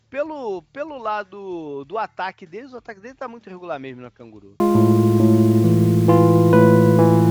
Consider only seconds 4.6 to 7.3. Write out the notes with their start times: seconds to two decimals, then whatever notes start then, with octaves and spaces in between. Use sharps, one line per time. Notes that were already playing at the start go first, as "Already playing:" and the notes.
Already playing: G#3 F4
4.75 A2
5.19 A2
5.64 E3
6.08 E3 F4
6.53 A2 B4
6.99 E3